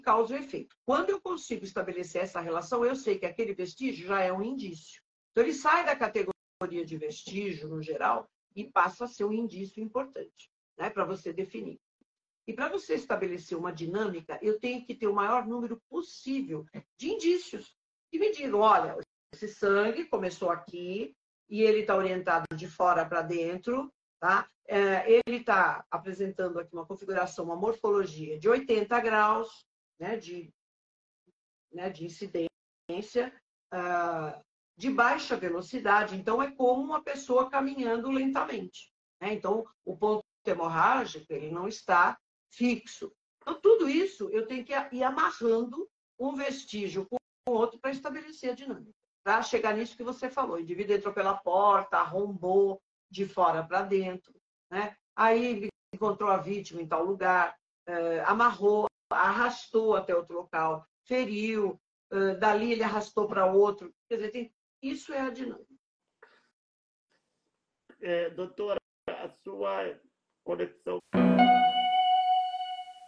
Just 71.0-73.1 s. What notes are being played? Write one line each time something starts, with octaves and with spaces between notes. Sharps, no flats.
F#2 B3
F#5